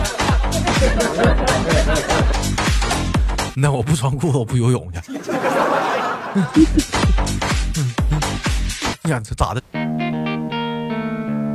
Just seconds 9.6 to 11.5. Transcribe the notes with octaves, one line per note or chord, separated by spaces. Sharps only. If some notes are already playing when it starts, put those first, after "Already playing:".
D#2 D#4
F4
D#3
G4
D#2 A#4
A3
D2